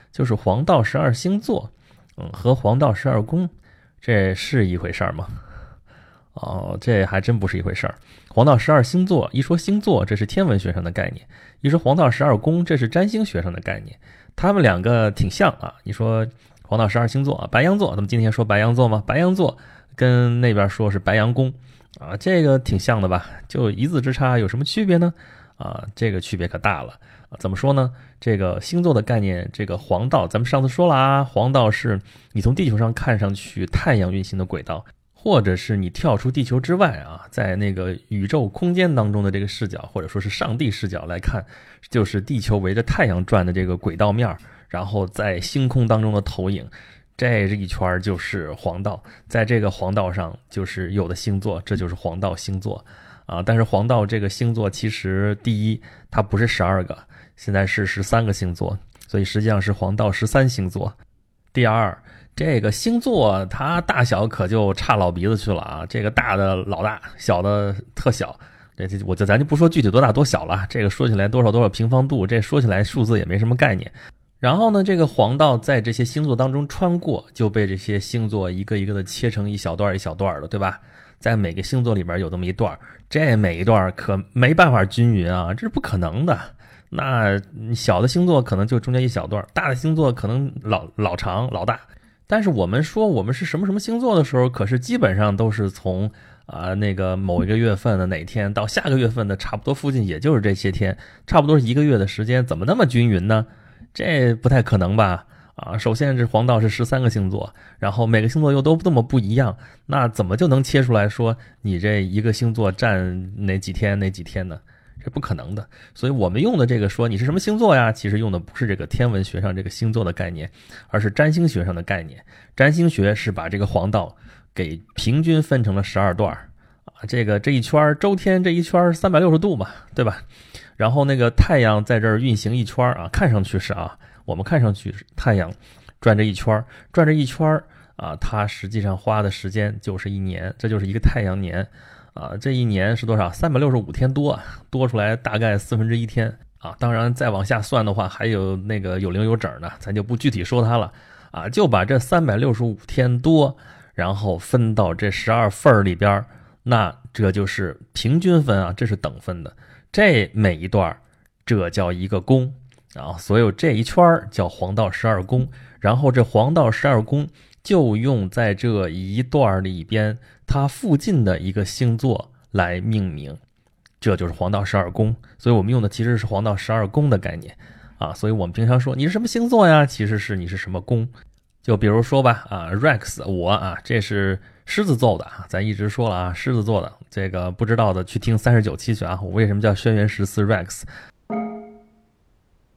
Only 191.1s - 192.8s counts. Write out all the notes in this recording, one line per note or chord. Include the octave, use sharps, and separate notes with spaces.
A3 G#4 F5 C#7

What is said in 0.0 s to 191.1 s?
就是黄道十二星座，嗯，和黄道十二宫，这是一回事儿吗？哦，这还真不是一回事儿。黄道十二星座，一说星座，这是天文学上的概念；一说黄道十二宫，这是占星学上的概念。他们两个挺像啊。你说黄道十二星座啊，白羊座，咱们今天说白羊座吗？白羊座。跟那边说是白羊宫啊，这个挺像的吧？就一字之差，有什么区别呢？啊，这个区别可大了啊！怎么说呢？这个星座的概念，这个黄道，咱们上次说了啊，黄道是你从地球上看上去太阳运行的轨道，或者是你跳出地球之外啊，在那个宇宙空间当中的这个视角，或者说是上帝视角来看，就是地球围着太阳转的这个轨道面儿，然后在星空当中的投影。这一圈就是黄道，在这个黄道上就是有的星座，这就是黄道星座啊。但是黄道这个星座其实第一，它不是十二个，现在是十三个星座，所以实际上是黄道十三星座。第二，这个星座它大小可就差老鼻子去了啊，这个大的老大，小的特小。这这我就咱就不说具体多大多小了，这个说起来多少多少平方度，这说起来数字也没什么概念。然后呢，这个黄道在这些星座当中穿过，就被这些星座一个一个的切成一小段一小段的，对吧？在每个星座里边有这么一段，这每一段可没办法均匀啊，这是不可能的。那小的星座可能就中间一小段，大的星座可能老老长老大。但是我们说我们是什么什么星座的时候，可是基本上都是从啊那个某一个月份的哪天到下个月份的差不多附近，也就是这些天，差不多是一个月的时间，怎么那么均匀呢？这不太可能吧？啊，首先这黄道是十三个星座，然后每个星座又都这么不一样，那怎么就能切出来说你这一个星座占哪几天哪几天呢？这不可能的。所以我们用的这个说你是什么星座呀，其实用的不是这个天文学上这个星座的概念，而是占星学上的概念。占星学是把这个黄道给平均分成了十二段啊，这个这一圈周天这一圈三百六十度嘛，对吧？然后那个太阳在这儿运行一圈啊，看上去是啊，我们看上去太阳转这一圈，转这一圈啊，它实际上花的时间就是一年，这就是一个太阳年啊。这一年是多少？三百六十五天多，多出来大概四分之一天啊。当然再往下算的话，还有那个有零有整的，咱就不具体说它了啊。就把这三百六十五天多，然后分到这十二份里边，那这就是平均分啊，这是等分的。这每一段这叫一个宫啊，所有这一圈叫黄道十二宫，然后这黄道十二宫就用在这一段里边它附近的一个星座来命名，这就是黄道十二宫。所以我们用的其实是黄道十二宫的概念啊，所以我们平常说你是什么星座呀，其实是你是什么宫。就比如说吧，啊，Rex，我啊，这是。狮子座的啊，咱一直说了啊，狮子座的这个不知道的去听三十九期去啊。我为什么叫轩辕十四 Rex